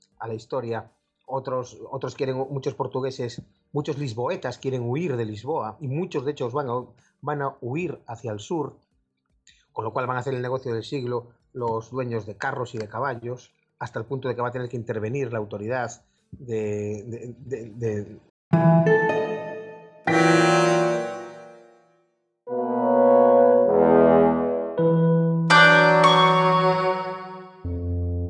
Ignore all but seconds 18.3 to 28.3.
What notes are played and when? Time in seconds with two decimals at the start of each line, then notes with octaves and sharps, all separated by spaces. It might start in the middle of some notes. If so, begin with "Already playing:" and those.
18.53 E3
18.86 A4
19.09 D#5
20.07 A#2 E3 F#3 G5 A#6 B6
22.47 B2 A#3 B4
22.79 C#5
23.67 E2 G#3
24.78 E3 B4
25.50 F#3 D4 D6 G6
26.04 C#6
27.64 F2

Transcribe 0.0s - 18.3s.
a, la historia. Otros, otros quieren, muchos portugueses, muchos lisboetas quieren huir de Lisboa y muchos de hecho van a, van a huir hacia el sur, con lo cual van a hacer el negocio del siglo los dueños de carros y de caballos, hasta el punto de que va a tener que intervenir la autoridad del